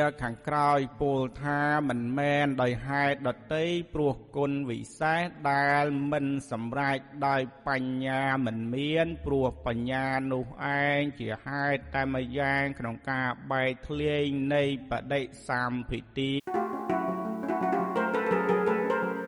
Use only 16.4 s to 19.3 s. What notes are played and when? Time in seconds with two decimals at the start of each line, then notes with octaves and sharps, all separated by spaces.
16.47 F#4
16.54 A3 F4 G4
16.73 C#4
16.90 F#3 E4 F#4
17.08 F#3
17.25 A3
17.43 C#4
17.49 E4 F#4
17.61 F#3 F#4
17.72 F4 G4
17.79 F#3
17.96 A3 A#4 C5
18.13 C#4 A4 B4
18.27 A4
18.31 F#3 G#4 A#4
18.49 F#3 G#4 A#4
18.66 A3 A4 B4
18.84 C#4
18.90 A#4 C5
19.03 F#3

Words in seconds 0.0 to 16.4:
ខាងក្រោយពោលថាមិនមែនដោយហេតុដតីព្រោះគុណវិសេសដែលមិនសម្រេចដោយបញ្ញាមិនមាន ព្រោះបញ្ញានោះឯងជាហេតុតែម្យ៉ាងក្នុងការបែកធ្លាយនៃបដិសម្ភិទា